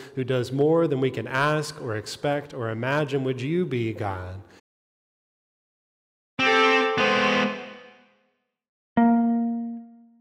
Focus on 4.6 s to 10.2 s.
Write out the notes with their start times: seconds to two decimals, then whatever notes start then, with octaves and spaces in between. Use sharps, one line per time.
6.40 C4 G4 A4
6.98 G#3 B3 C5
8.97 A#3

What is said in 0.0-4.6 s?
who does more than we can ask or expect or imagine. Would you be God?